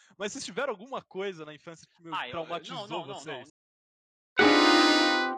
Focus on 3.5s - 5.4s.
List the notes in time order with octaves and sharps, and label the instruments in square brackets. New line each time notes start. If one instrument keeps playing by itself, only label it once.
[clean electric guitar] C4 G4 F#5 [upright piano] D4 G#4 [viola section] D#4 F4 [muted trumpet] B4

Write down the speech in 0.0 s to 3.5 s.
mas se tiver alguma coisa na infância que me ah, traumatizou eu, não, não, vocês?